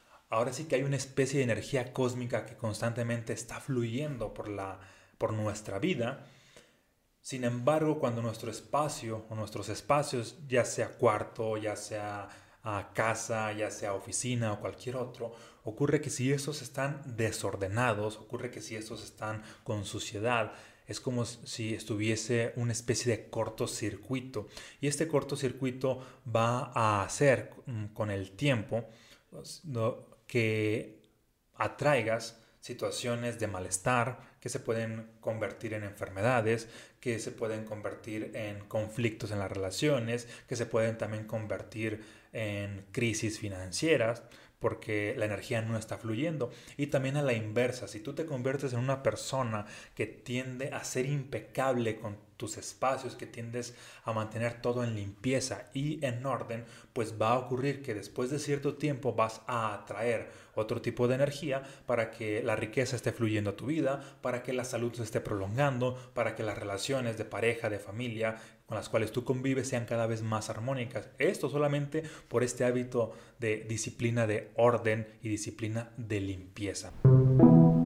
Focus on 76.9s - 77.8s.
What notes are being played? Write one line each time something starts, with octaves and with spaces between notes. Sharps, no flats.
C3
E3 B3